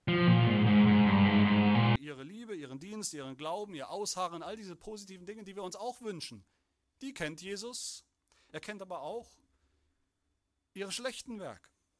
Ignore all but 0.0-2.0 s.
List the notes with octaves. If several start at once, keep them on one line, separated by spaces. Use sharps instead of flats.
F3
A#2
G#2
G#2
G#2
G2
G#2
G#2
A#2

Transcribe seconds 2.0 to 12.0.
ihre Liebe, ihren Dienst, ihren Glauben, ihr Ausharren, all diese positiven Dinge, die wir uns auch wünschen. Die kennt Jesus. Er kennt aber auch ihre schlechten Werke,